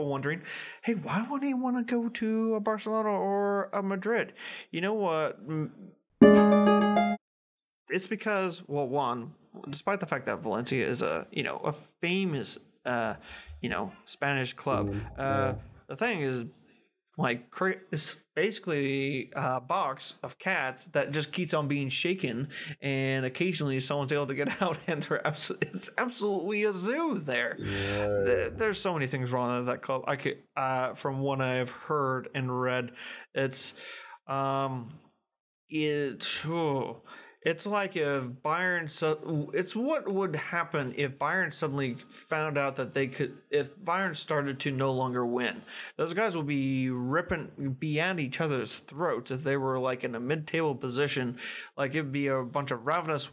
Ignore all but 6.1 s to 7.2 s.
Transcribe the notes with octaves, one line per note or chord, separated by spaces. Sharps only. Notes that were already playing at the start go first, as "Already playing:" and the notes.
G#3 D5
G#4
D5
G#4
G#4
F5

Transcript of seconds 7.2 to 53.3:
It's because, well, one, despite the fact that Valencia is a, you know, a famous, uh, you know, Spanish club, uh, the thing is, like it's basically a box of cats that just keeps on being shaken and occasionally someone's able to get out and they're abs- it's absolutely a zoo there. There- there's so many things wrong with that club. I could uh, from what i've heard and read it's um it oh, it's like if Bayern su- it's what would happen if Bayern suddenly found out that they could if Bayern started to no longer win. Those guys would be ripping be at each other's throats if they were like in a mid-table position. Like it'd be a bunch of ravenous